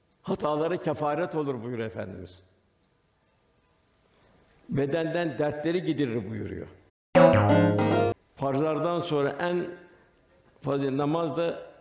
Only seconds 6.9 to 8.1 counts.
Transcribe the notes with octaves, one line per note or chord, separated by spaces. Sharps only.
E3 B3 C5 C#5
G#2
F3 D4
D#3 A#3
A#3 F4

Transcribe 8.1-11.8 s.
Farzlardan sonra en fazla namaz da